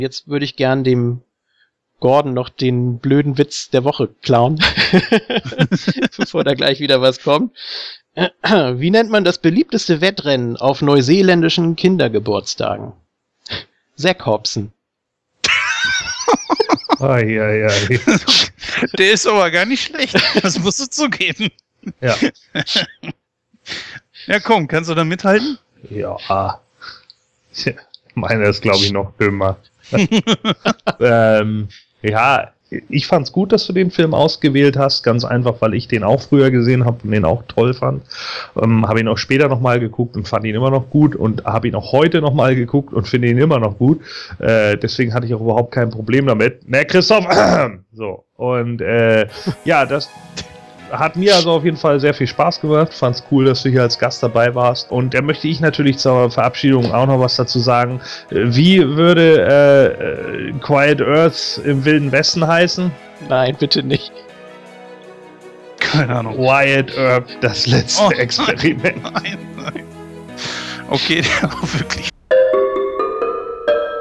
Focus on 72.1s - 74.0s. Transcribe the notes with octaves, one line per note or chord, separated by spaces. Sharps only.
C5 D#5
G4
G4
A4
A#4
A#4 D5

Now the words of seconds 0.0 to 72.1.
jetzt würde ich gern dem Gordon noch den blöden Witz der Woche klauen, bevor da gleich wieder was kommt. Wie nennt man das beliebteste Wettrennen auf neuseeländischen Kindergeburtstagen? Säckhopsen. ai, ai, ai. Der ist aber gar nicht schlecht. Das musst du zugeben. Ja. Ja, komm, kannst du da mithalten? Ja. Meine ist, glaube ich, noch dümmer. ähm, ja, ich fand's gut, dass du den Film ausgewählt hast, ganz einfach, weil ich den auch früher gesehen habe und den auch toll fand. Ähm, habe ihn auch später nochmal geguckt und fand ihn immer noch gut und habe ihn auch heute nochmal geguckt und finde ihn immer noch gut. Äh, deswegen hatte ich auch überhaupt kein Problem damit. Ne, Christoph! so. Und äh, ja, das, hat mir also auf jeden Fall sehr viel Spaß gemacht. Fand's cool, dass du hier als Gast dabei warst. Und da möchte ich natürlich zur Verabschiedung auch noch was dazu sagen. Wie würde äh, äh, Quiet Earth im Wilden Westen heißen? Nein, bitte nicht. Keine Ahnung. Quiet Earth, das letzte oh, Experiment. Nein, nein. Okay, der war wirklich